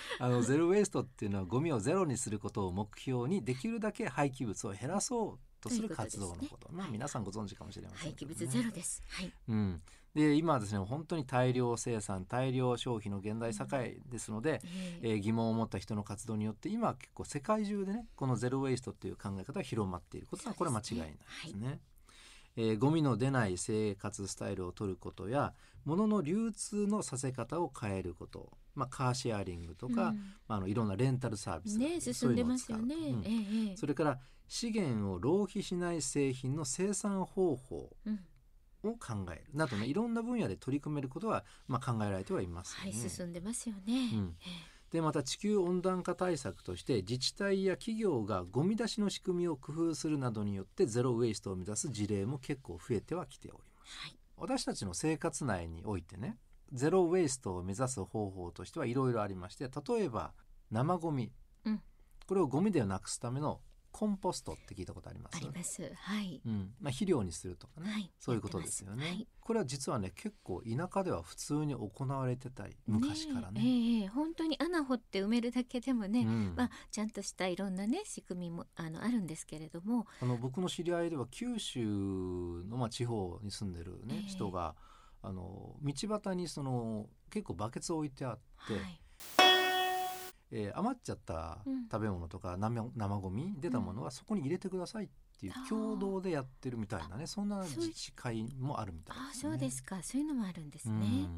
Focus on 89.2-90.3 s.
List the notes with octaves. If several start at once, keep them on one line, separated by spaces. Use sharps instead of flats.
F#4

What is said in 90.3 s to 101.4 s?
えー余っちゃったうん。食べ物とか生生ゴミ出たものはそこに入れてくださいっていう共同でやってるみたいなねそんな自治会もあるみたいあです、ね。そうですか。そういうのもあるんですね、